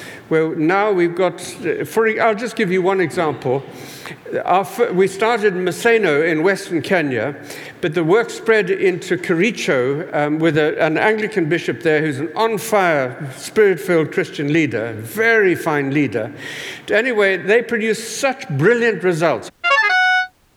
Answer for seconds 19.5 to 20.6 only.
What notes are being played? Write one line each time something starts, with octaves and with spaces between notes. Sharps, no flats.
F5
C#5
A5
G#4
F#5